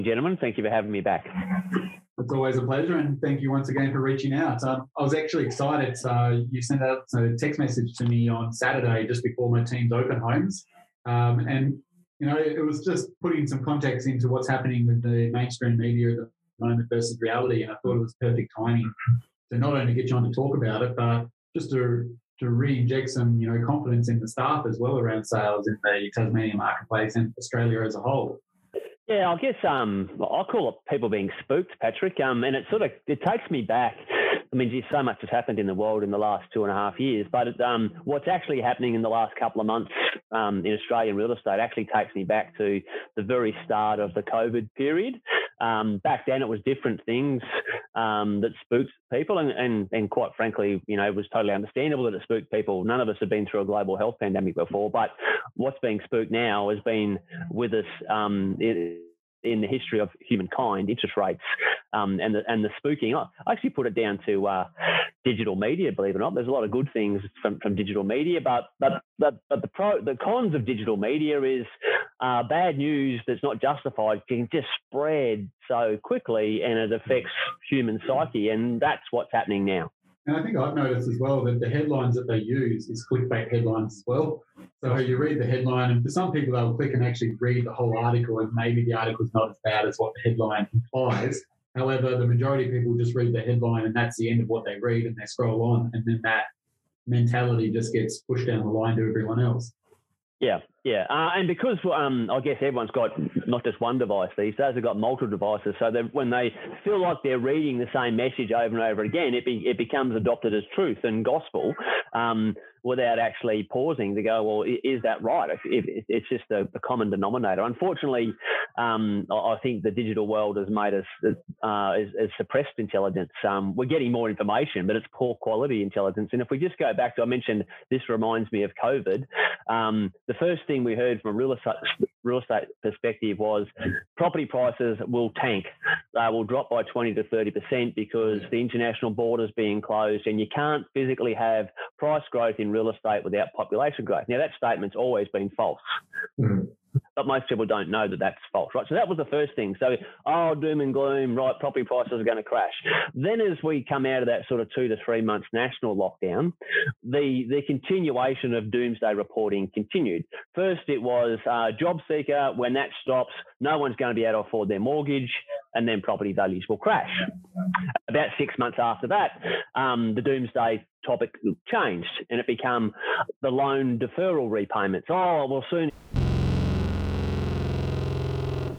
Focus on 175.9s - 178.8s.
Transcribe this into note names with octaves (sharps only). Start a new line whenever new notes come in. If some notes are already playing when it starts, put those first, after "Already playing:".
F1 C2